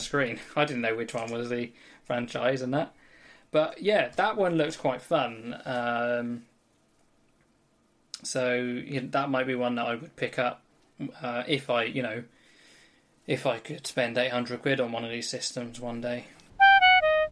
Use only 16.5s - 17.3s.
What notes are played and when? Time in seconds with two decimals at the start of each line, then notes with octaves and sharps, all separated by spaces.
16.60 G5
16.80 F#5
17.02 D#5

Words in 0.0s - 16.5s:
screen. I didn't know which one was the franchise and that. But yeah, that one looked quite fun. Um, so you know, that might be one that I would pick up uh, if I, you know, if I could spend eight hundred quid on one of these systems one day.